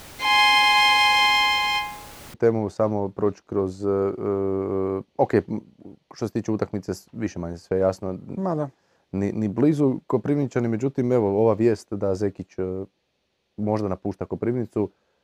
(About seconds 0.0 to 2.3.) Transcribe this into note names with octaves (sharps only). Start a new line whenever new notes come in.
G#5 C6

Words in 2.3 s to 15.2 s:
temu samo proći kroz, e, e, ok, što se tiče utakmice, više manje sve jasno, ma da. ni, ni blizu Koprivničani, međutim evo ova vijest da Zekić e, možda napušta Koprivnicu,